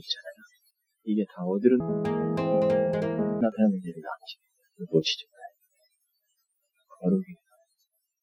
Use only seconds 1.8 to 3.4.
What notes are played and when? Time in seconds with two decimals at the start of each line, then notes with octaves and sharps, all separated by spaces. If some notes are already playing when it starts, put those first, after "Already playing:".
Already playing: E3 E4 G#4
1.88 G#3
2.04 A#3 G#4
2.21 E3
2.37 C4 E4
2.53 G#3
2.62 C4
2.69 A#3 G#4
2.86 E3
2.93 G#3
3.02 A#3 E4
3.18 G#3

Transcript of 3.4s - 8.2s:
아십니다. 놓치지 말아요. 거룩이